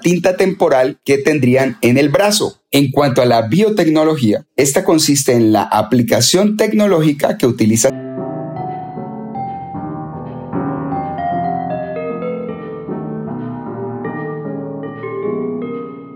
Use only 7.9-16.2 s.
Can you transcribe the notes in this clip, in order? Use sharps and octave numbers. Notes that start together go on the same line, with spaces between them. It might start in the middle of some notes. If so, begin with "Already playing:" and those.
Already playing: C3 E5
D#3 F#3
C#2 F#5
C#3 F#3 A3 C#4
F1 G5
D#2 D#3
E1
D#2 C#3 F#3
F2 G5
F5
C3 F3
F#5
C3 D#5
A#4
F3 A3
B4
D#2 A4
D#3 F#3 A3
B1
A#2 G3
D#3 A4
G#3 C#4
A#2 A4
G4
F3 G#3 B3 E4 G#4
C#3 A#4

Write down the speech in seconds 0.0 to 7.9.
tinta temporal que tendrían en el brazo. En cuanto a la biotecnología, esta consiste en la aplicación tecnológica que utiliza